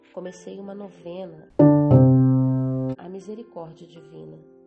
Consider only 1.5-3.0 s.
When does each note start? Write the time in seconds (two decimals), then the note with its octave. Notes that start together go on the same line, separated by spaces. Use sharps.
1.59 D3 D4
1.91 C3 C4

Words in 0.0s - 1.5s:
comecei uma novena